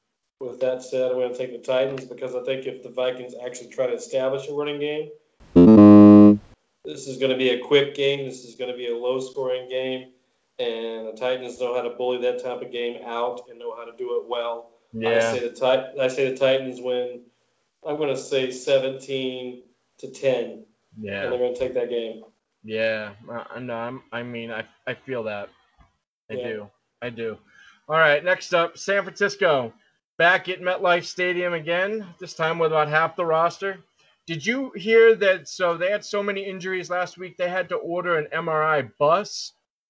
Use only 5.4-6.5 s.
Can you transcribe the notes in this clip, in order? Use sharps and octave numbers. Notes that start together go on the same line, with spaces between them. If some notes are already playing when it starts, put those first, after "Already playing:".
F2
A2
G#2